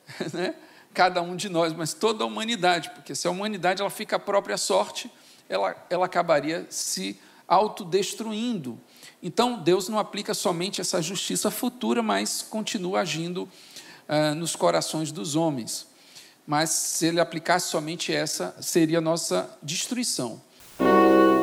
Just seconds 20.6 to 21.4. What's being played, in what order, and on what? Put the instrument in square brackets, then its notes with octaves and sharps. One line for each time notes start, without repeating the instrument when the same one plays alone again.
[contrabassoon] C2 [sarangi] F#4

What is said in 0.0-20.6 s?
né, cada um de nós, mas toda a humanidade, porque se a humanidade ela fica à própria sorte, ela, ela acabaria se autodestruindo. Então, Deus não aplica somente essa justiça futura, mas continua agindo uh, nos corações dos homens. Mas se ele aplicasse somente essa, seria a nossa destruição.